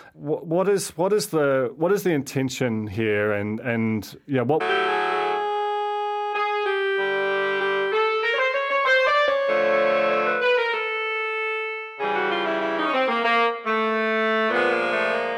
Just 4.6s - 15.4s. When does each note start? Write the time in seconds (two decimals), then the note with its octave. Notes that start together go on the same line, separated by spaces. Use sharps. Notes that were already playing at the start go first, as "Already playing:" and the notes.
Already playing: A2 F#3 A3
4.68 G4
4.88 G#4
5.10 G#4
6.35 G#4
6.66 G4
6.97 D3 G3
7.60 G4
7.92 A4
8.23 A#4
8.33 C#5
8.38 C5
8.54 C#5
8.70 C#5
8.85 C5
9.07 D5
9.27 C#5
9.47 D3 F3 A3
10.11 C#5
10.26 B4
10.42 B4
10.58 A#4
10.73 A4
11.98 C#3 E3 G3 G#4
12.14 F#4
12.30 F4
12.45 E4
12.61 E4
12.77 D#4
12.86 C#4
12.93 C4
13.08 A#3
13.24 A#3
13.66 A3
14.49 A#2 F3 G#3 B3
14.71 A#3
14.91 A3
15.12 A#3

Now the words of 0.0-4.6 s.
What, what is what is the what is the intention here, and and yeah, what